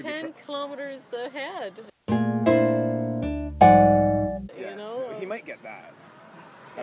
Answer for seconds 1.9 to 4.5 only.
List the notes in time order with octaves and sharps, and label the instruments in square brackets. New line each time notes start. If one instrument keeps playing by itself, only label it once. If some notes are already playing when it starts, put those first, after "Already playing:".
[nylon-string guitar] A#2 G#4 [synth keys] A3 D5
[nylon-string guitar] A#2 D4 C5 [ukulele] E4
[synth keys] D2 [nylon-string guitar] D4
[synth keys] B1 F3 G3 [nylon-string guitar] G#2 [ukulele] D5 F#5 G#5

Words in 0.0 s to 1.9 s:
could be ten tr- kilometers ahead.